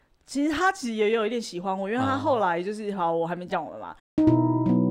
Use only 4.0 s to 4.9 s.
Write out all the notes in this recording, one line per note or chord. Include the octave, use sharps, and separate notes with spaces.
D#4
B2 E4
F#3 B3